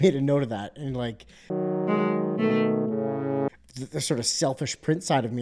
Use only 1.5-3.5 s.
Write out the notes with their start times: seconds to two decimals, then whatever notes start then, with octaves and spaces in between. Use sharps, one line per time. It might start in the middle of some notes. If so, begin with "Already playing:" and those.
Already playing: D#3 F#3
1.88 G#3
2.38 B2 D#3 A3
2.88 A2 C#3